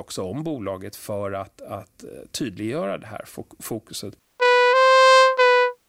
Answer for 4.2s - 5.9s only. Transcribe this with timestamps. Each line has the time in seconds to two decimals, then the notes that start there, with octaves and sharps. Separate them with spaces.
4.41 B4
4.73 C5
5.38 B4